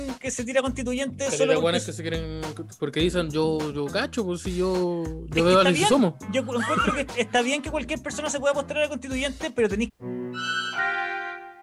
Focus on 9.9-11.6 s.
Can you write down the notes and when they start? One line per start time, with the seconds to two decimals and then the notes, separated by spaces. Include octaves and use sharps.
10.00 B2 F#3
10.36 E6 F#6 G6
10.76 F4 G4 G5 F6 F#6 A#6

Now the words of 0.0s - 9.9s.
que se tira constituyente Caleta solo porque guanes que se quieren. Porque dicen, yo, yo cacho, pues si yo, Es yo veo a somos. Yo encuentro que está bien que cualquier persona se pueda postular a constituyente, pero tenéis